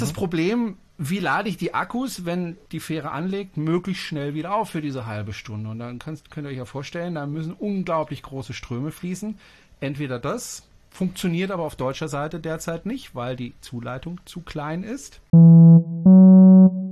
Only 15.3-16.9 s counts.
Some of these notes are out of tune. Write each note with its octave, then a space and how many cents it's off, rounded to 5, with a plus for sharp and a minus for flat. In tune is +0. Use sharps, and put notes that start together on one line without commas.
E3 +10
F#3 +25